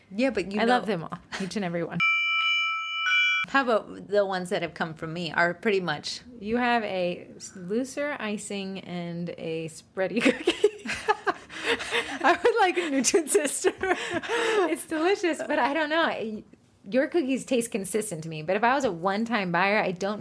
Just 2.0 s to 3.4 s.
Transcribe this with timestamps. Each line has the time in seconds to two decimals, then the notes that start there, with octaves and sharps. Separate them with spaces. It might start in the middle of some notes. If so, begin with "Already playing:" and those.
Already playing: E6 D7 F#7
2.39 E6 D7 F#7
3.06 F#6 D7 F#7